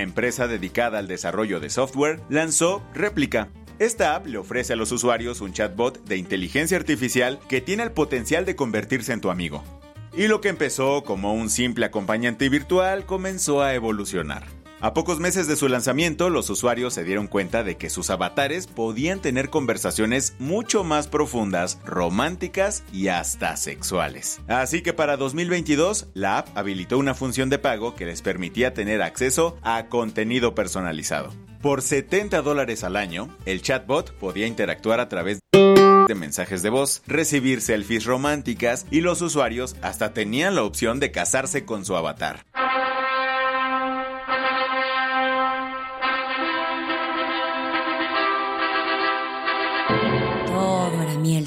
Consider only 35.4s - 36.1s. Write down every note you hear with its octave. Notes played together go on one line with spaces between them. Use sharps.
G3
G4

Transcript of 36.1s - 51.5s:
de mensajes de voz, recibir selfies románticas y los usuarios hasta tenían la opción de casarse con su avatar. Miel